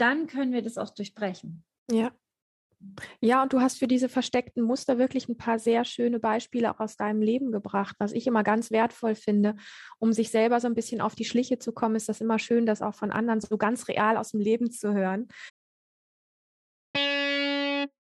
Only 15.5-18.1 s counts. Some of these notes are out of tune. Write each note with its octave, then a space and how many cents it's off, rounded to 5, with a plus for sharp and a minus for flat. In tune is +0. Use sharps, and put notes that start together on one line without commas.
C#4 +35